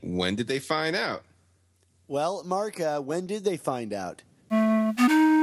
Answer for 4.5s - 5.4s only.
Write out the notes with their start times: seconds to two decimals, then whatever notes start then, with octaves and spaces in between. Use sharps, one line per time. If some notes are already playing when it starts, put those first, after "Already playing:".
Already playing: A3
4.97 B3
5.08 D#4